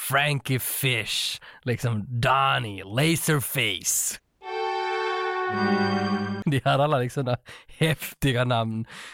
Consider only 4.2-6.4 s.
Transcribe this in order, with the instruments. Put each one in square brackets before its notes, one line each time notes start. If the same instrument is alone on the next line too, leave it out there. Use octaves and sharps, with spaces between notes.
[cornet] F#4 [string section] A4 G5
[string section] G#2 G3 G6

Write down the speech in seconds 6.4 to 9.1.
De har alla liksom häftiga namn.